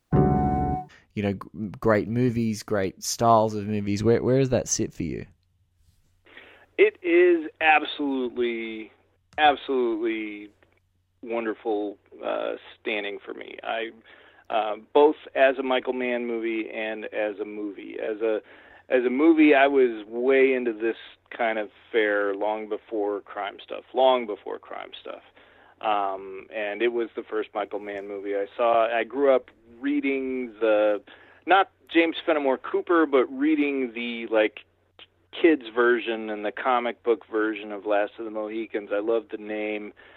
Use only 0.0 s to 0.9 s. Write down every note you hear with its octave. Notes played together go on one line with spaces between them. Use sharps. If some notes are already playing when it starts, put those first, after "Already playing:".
E1 C#2 D3 F#3 G3 F#5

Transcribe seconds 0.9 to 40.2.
you know, great movies, great styles of movies. Where where does that sit for you? It is absolutely, absolutely wonderful uh, standing for me. I uh, both as a Michael Mann movie and as a movie. As a as a movie, I was way into this kind of fare long before crime stuff. Long before crime stuff. Um, and it was the first Michael Mann movie I saw. I grew up reading the not James Fenimore Cooper, but reading the like kids version and the comic book version of Last of the Mohicans. I loved the name.